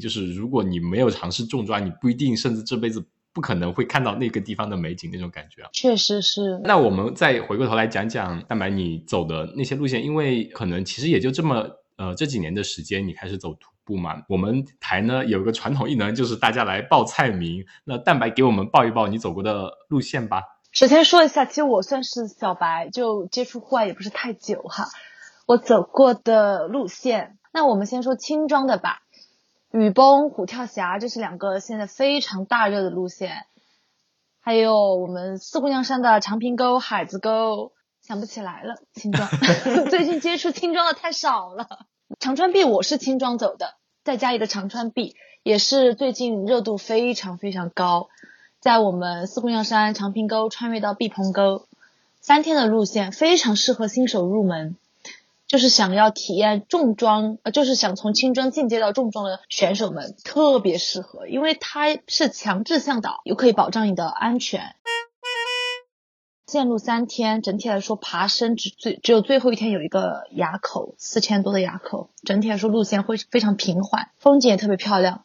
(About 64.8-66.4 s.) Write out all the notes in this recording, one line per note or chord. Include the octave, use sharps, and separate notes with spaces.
A#4
B4
A#4
B4